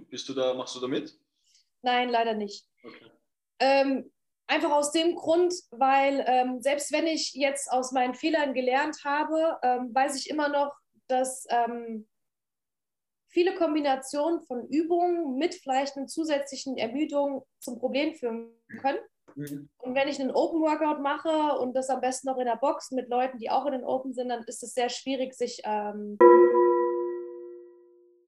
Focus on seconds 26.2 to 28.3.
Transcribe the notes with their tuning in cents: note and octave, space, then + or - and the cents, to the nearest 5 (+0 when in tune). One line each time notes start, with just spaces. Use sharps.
F4 +15 B4 -30